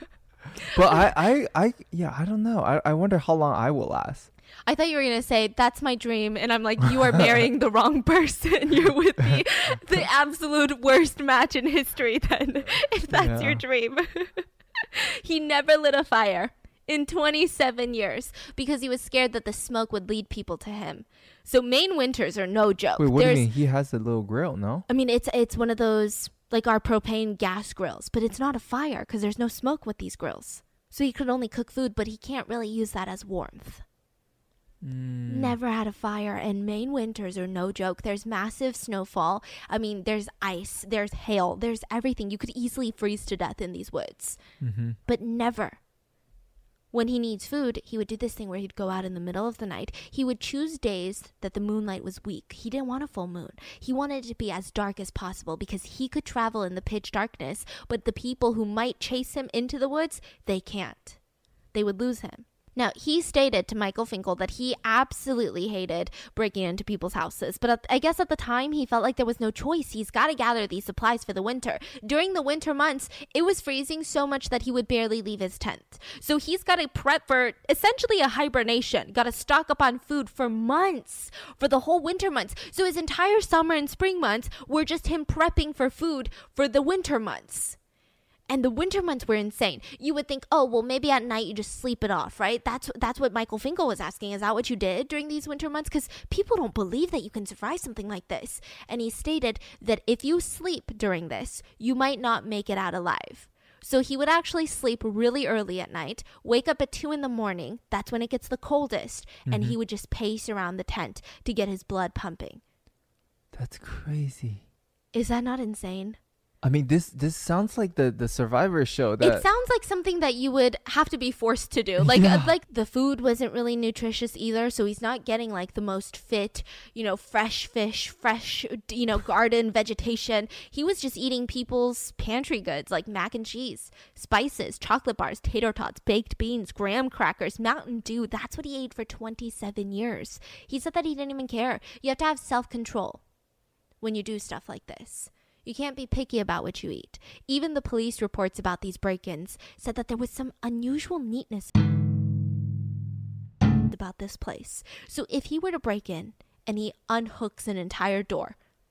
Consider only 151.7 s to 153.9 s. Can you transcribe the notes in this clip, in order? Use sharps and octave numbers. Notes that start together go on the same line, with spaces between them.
G#2 D3 E3
C2 G#2 C#3 A3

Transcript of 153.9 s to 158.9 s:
about this place. So if he were to break in and he unhooks an entire door,